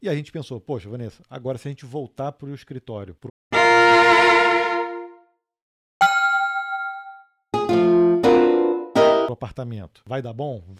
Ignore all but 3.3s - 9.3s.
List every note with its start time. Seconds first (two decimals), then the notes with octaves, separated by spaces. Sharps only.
3.53 F4 A#4
6.01 G5 F6
7.54 G#4
7.69 F3 A3 F4
8.23 C4 D4 F4 F#4 A#4 B4
8.95 E4 G4 A#4 B4 D#5